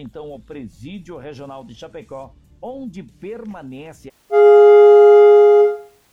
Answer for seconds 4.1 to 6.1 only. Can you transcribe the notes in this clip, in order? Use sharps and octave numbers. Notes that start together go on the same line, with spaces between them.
G#4 F5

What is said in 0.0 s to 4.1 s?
então ao Presídio Regional de Chapecó, onde permanece